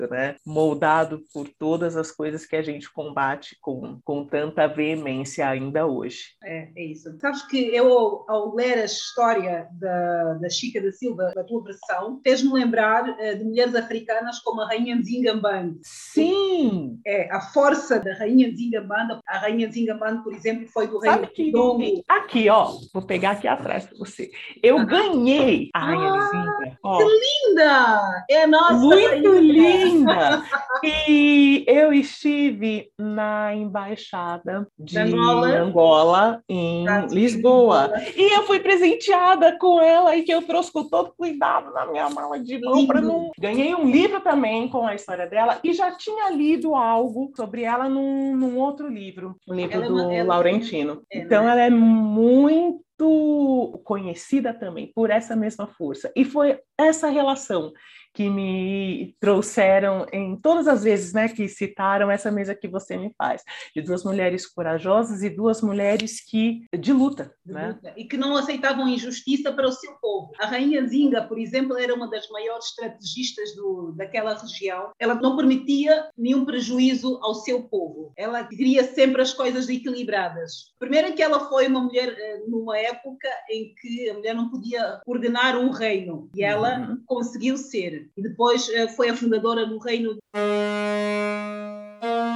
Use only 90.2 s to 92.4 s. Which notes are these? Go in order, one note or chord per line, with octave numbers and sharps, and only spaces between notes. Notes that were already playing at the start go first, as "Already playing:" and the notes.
G#3
A#3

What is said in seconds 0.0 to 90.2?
né? moldado por todas as coisas que a gente combate com, com tanta veemência ainda hoje. É, é isso. Sabes que eu, ao ler a história da, da Chica da Silva, da tua versão, fez-me lembrar uh, de mulheres africanas como a Rainha Nzingambane. Sim! É, a força da Rainha Nzingambane. A Rainha Nzingambane, por exemplo, foi do Reino que... Dongo. Aqui, ó, vou pegar aqui atrás para você. Eu ah. ganhei a Rainha ah, Nzinga. Que linda! É a nossa Muito rainha. linda! e eu estive na embaixada de Angola, Angola em Lisboa. E eu fui presenteada com ela e que eu trouxe com todo cuidado na minha mala de mão para não. Ganhei um livro também com a história dela e já tinha lido algo sobre ela num, num outro livro, um livro ela é do é Laurentino. É, então né? ela é muito conhecida também por essa mesma força. E foi essa relação que me trouxeram em todas as vezes, né, que citaram essa mesa que você me faz, de duas mulheres corajosas e duas mulheres que de luta, de né? Luta. E que não aceitavam injustiça para o seu povo. A rainha Zinga, por exemplo, era uma das maiores estrategistas do, daquela região. Ela não permitia nenhum prejuízo ao seu povo. Ela queria sempre as coisas equilibradas. Primeiro que ela foi uma mulher eh, numa época em que a mulher não podia coordenar um reino e ela uhum. conseguiu ser e depois uh, foi a fundadora do reino